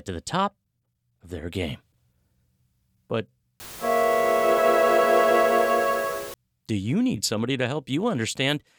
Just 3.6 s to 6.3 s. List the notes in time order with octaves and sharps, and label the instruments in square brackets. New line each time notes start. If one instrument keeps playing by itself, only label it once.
[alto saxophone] A#3 [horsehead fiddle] F4 G#4 [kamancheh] B4 E5 [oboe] C#5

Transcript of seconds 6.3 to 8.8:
do you need somebody to help you understand